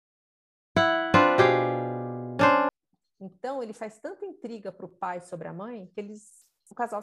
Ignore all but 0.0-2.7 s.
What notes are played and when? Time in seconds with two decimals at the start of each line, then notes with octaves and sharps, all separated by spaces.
0.76 E4 F#5
1.14 C4 D4 F4 B4
1.38 B2 G4 G#4 F5
2.39 C#4 D4 C5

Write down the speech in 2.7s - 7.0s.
Então ele faz tanta intriga para o pai sobre a mãe que eles, o casal